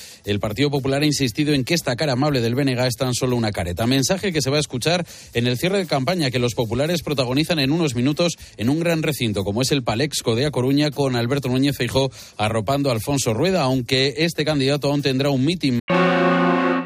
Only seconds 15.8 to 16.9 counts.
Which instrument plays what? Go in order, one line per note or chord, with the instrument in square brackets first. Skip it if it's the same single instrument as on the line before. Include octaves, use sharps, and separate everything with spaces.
[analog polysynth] F3 F#4 [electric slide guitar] C4 C#5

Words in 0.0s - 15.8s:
el Partido Popular ha insistido en que esta cara amable del BNG es tan solo una careta. Mensaje que se va a escuchar en el cierre de campaña que los populares protagonizan en unos minutos en un gran recinto como es el Palexco de A Coruña con Alberto Núñez Feijó arropando a Alfonso Rueda, aunque que este candidato aún tendrá un mitin